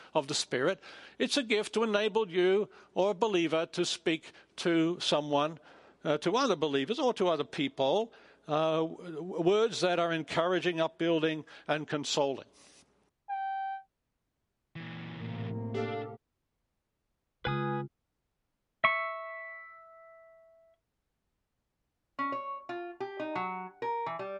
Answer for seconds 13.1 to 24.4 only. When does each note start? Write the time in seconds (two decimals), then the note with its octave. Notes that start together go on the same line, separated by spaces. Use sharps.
13.30 G5
14.76 A#2 E3
15.12 A2 C3 A#3
15.75 D4 G4 A4 F5
17.45 C#3 G#3 C4 F4 B4 G#5 D#6
18.84 E5 C#6
22.19 C#4
22.32 C#5
22.69 F4
23.00 G4
23.20 D#4
23.35 F#3
23.82 A#4
24.06 E3
24.19 G3